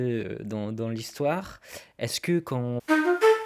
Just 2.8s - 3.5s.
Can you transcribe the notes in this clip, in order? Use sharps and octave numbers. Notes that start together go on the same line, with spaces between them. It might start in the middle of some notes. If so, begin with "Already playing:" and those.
D#4
F4
A4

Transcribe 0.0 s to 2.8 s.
euh, dans, dans l'histoire. Est-ce que quand